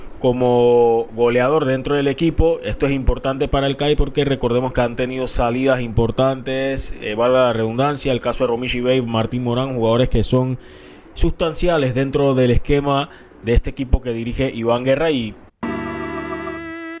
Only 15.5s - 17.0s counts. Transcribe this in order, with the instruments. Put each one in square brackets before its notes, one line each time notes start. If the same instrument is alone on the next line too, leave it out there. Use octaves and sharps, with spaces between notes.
[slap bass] D2 A#3 [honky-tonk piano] G2 [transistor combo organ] E4 [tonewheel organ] F#4 E5 D6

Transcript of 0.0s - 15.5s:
como goleador dentro del equipo. Esto es importante para el CAI porque recordemos que han tenido salidas importantes, eh, vale la redundancia, el caso de Romishi Bay, Martín Morán, jugadores que son sustanciales dentro del esquema de este equipo que dirige Iván Guerra y